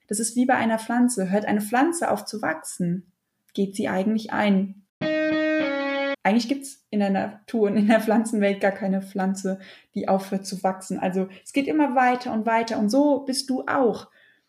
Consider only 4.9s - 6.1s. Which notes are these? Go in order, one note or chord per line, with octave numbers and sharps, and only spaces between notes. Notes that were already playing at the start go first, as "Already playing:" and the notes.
D#4
D#4
C#4